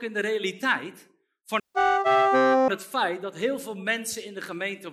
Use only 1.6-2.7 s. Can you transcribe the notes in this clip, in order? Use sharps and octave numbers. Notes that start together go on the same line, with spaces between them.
G4 F#5
G4 E5
C4 G5